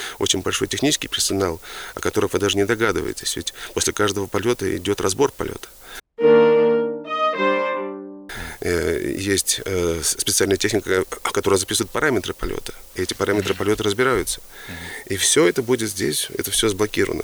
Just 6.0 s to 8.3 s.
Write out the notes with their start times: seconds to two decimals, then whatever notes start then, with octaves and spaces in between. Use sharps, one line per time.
6.21 D#3 A#3 D4 A#4
7.08 D#5
7.36 G3 D4 C5